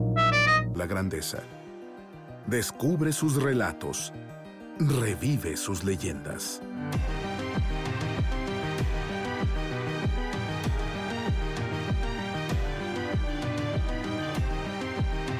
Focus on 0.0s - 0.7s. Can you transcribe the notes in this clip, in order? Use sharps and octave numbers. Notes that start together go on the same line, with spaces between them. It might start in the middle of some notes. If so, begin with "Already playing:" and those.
Already playing: A#1 A#2 F#3 A#3 D#4
E5
D5
D#5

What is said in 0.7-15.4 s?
la grandeza. Descubre sus relatos. Revive sus leyendas.